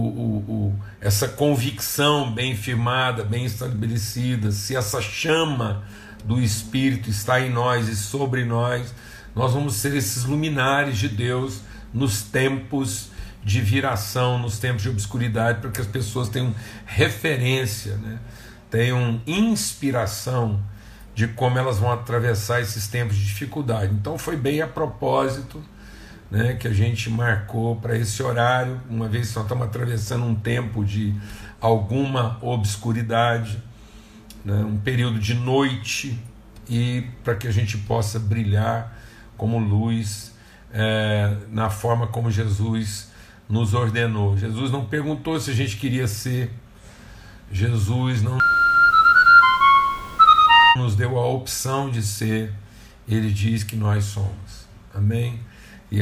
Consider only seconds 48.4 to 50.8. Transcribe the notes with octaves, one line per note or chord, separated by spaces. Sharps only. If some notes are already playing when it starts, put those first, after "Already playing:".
Already playing: F6
E6
F6
F#6
F6
C6
C#6
E6
D#6
D#6
A#5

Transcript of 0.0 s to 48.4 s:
o, essa convicção bem firmada, bem estabelecida, se essa chama do Espírito está em nós e sobre nós, nós vamos ser esses luminares de Deus nos tempos de viração, nos tempos de obscuridade, para que as pessoas tenham referência, né? tenham inspiração de como elas vão atravessar esses tempos de dificuldade. Então foi bem a propósito né, que a gente marcou para esse horário, uma vez nós estamos atravessando um tempo de alguma obscuridade, né, um período de noite, e para que a gente possa brilhar como luz é, na forma como Jesus nos ordenou. Jesus não perguntou se a gente queria ser, Jesus não